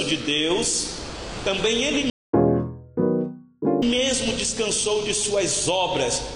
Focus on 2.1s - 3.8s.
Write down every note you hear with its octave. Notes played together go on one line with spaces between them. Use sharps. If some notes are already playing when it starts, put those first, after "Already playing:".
E2 B2 G#3 C#4 F4
D#3 F#3 B3
D3 G3 A#3 C#4 F4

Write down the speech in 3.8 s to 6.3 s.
mesmo descansou de suas obras,